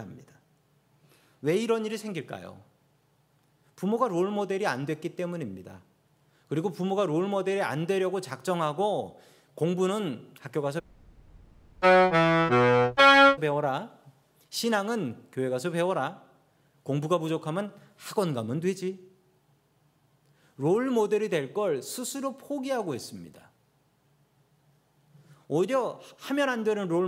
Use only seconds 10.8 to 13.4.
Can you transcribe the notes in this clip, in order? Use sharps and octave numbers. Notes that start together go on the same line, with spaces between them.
F#3
E3
B2
C#4